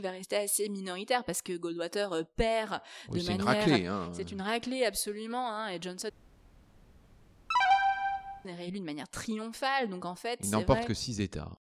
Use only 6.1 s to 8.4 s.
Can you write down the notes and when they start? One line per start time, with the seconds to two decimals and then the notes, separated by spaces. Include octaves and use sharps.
7.50 E6
7.55 B5
7.60 G5
7.65 F#5
7.70 G5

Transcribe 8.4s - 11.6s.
est réélu de manière triomphale. Donc en fait, il n'emporte que six États.